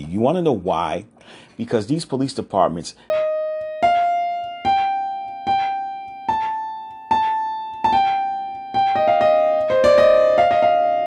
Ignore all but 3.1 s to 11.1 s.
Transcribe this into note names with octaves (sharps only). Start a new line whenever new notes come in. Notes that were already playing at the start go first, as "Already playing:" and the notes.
Already playing: D#5
F5
G5
G5
A5
A5
A5
G5
G5
D#5
F5
D#5
C5
D5
D#5
F5
D#5
F5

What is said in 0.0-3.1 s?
You want to know why? Because these police departments